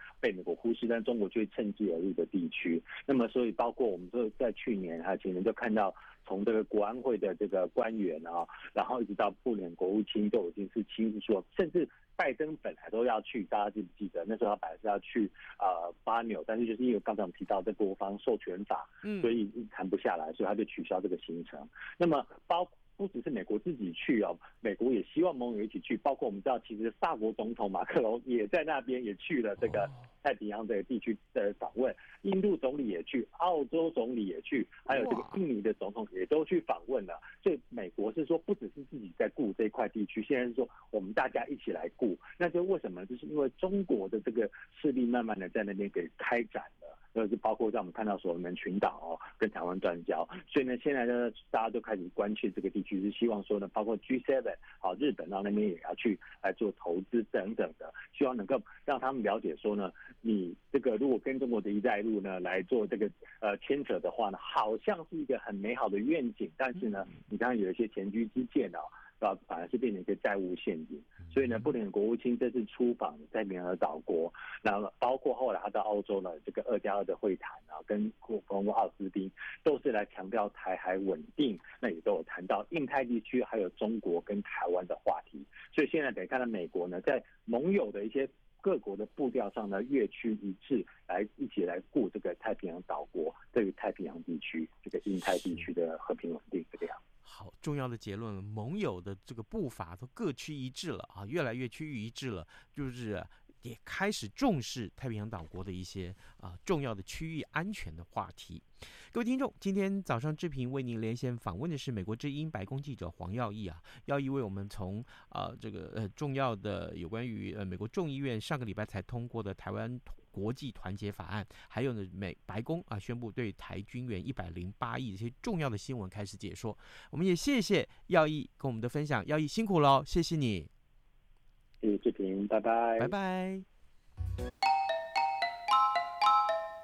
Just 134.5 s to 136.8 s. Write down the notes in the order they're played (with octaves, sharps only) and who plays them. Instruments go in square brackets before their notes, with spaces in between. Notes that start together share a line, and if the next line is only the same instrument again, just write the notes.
[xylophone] G5 A#5
E5
G5 A#5
F5
G#5 C6 E6
F5
G#5 C6 E6
E5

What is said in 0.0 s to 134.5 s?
被美国忽视，但中国却趁机而入的地区。那么所以包括我们说在去年还有前年就看到，从这个国安会的这个官员啊，然后一直到布林肯国务卿都已经是亲自说，甚至。拜登本来都要去，大家记不记得？那时候他本来是要去呃巴纽，但是就是因为刚才我们提到这国防授权法，嗯，所以谈不下来，所以他就取消这个行程。那么包不只是美国自己去哦，美国也希望盟友一起去，包括我们知道，其实法国总统马克龙也在那边也去了这个太平洋的地区的访问，印度总理也去，澳洲总理也去，还有这个印尼的总统也都去访问了。所以美国是说，不只是自己在顾这块地区，现在是说我们大家一起来顾。那就为什么？就是因为中国的这个势力慢慢的在那边给开展了。就是包括在我们看到所罗门群岛哦，跟台湾断交，所以呢，现在呢，大家都开始关切这个地区，是希望说呢，包括 G7 好，日本到那边也要去来做投资等等的，希望能够让他们了解说呢，你这个如果跟中国的一带一路呢来做这个呃牵扯的话呢，好像是一个很美好的愿景，但是呢，你刚刚有一些前车之鉴哦。啊，反而是变成一个债务陷阱。所以呢，布林肯国务卿这次出访太平洋岛国，那包括后来他到澳洲呢，这个二加二的会谈啊，跟国防部奥斯汀都是来强调台海稳定，那也都有谈到印太地区还有中国跟台湾的话题。所以现在得看到美国呢，在盟友的一些各国的步调上呢，越趋一致，来一起来顾这个太平洋岛国对于太平洋地区这个印太地区的和平稳定这个样。好，重要的结论，盟友的这个步伐都各趋一致了啊，越来越趋于一致了，就是也开始重视太平洋岛国的一些啊重要的区域安全的话题。各位听众，今天早上志平为您连线访问的是美国之音白宫记者黄耀毅啊，耀毅为我们从啊这个呃重要的有关于呃美国众议院上个礼拜才通过的台湾。国际团结法案，还有呢，美白宫啊宣布对台军援一百零八亿这些重要的新闻开始解说。我们也谢谢耀义跟我们的分享，耀义辛苦喽，谢谢你。谢谢志平，拜拜，拜拜。